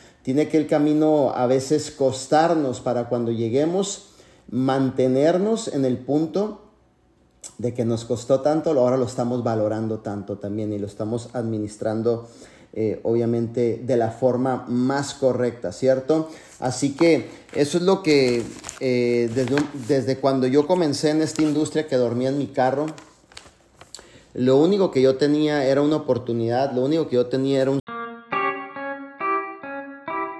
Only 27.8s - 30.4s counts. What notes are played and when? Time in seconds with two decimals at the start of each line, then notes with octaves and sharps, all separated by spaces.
27.88 A#3
28.32 C#4 G4 C#5
28.76 C#4
29.20 E4 G4
29.63 C#4
30.08 E4 G4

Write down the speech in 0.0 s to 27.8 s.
Tiene que el camino a veces costarnos para cuando lleguemos mantenernos en el punto de que nos costó tanto, ahora lo estamos valorando tanto también y lo estamos administrando eh, obviamente de la forma más correcta, ¿cierto? Así que eso es lo que eh, desde, desde cuando yo comencé en esta industria que dormía en mi carro, lo único que yo tenía era una oportunidad, lo único que yo tenía era un